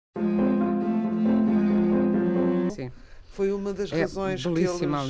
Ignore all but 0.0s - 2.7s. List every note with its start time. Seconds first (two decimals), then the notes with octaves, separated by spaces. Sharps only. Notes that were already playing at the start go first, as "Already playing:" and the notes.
0.16 F3 G#3
0.39 C4
0.61 F4
0.82 F3 A3
1.04 F3
1.14 A3
1.26 C4
1.48 F3 G#3
1.70 F3
1.92 C4
2.14 F3 F#3
2.36 C4